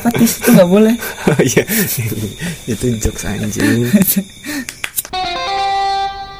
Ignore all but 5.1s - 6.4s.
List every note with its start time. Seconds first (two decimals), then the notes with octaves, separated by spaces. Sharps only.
5.14 F#4
5.25 F4
5.36 C5
5.47 G4
5.58 G4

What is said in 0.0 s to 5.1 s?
apatis itu nggak boleh Iya, itu jokes anjing.